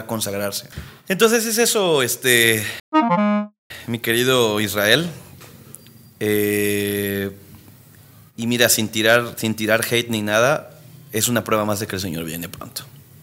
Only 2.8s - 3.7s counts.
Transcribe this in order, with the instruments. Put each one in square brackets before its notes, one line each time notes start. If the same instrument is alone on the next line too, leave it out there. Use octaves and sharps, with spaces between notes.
[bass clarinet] D#4
A#3
F3
G#3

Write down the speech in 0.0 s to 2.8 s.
a consagrarse. Entonces es eso, este,